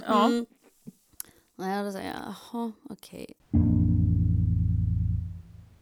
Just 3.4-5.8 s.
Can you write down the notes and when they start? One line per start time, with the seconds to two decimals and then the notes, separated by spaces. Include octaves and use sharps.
3.54 A1 F2 A#3 D4